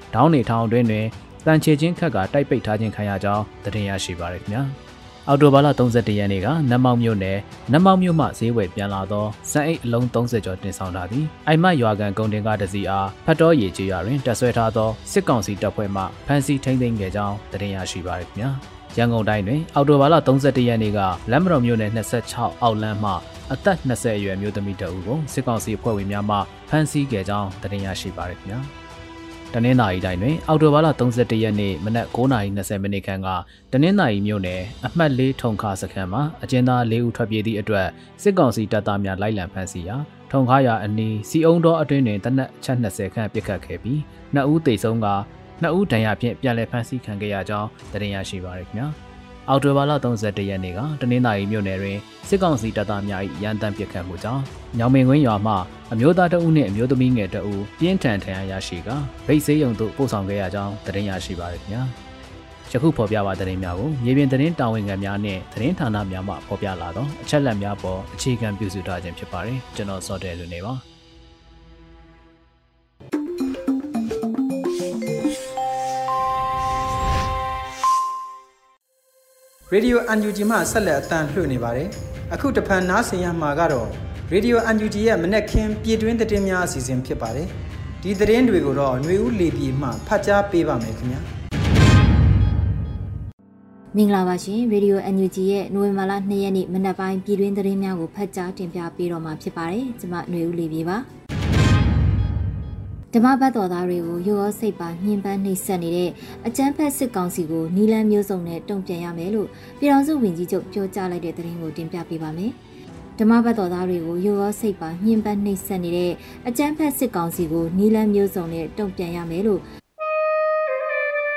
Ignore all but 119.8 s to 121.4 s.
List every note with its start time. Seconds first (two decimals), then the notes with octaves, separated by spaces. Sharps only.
120.00 D#5
120.68 C5
120.81 D#5
120.90 D5
121.13 D5